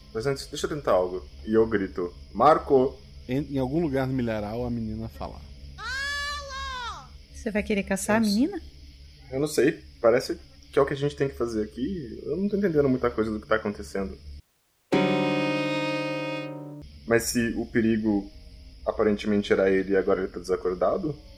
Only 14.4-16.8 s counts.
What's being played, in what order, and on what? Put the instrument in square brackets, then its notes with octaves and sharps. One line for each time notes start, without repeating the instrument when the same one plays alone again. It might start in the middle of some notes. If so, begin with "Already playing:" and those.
[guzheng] D3 [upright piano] F#3 G3 [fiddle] D#4 [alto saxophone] C5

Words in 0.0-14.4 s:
Mas antes, deixa eu tentar algo. E eu grito: Marco! Em, em algum lugar no milharal, a menina fala. Você vai querer caçar a menina? Eu não sei, parece que é o que a gente tem que fazer aqui. Eu não tô entendendo muita coisa do que tá acontecendo.